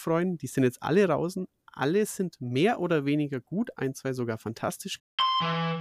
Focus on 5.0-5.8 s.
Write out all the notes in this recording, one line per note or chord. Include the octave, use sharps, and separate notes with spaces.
C6
E3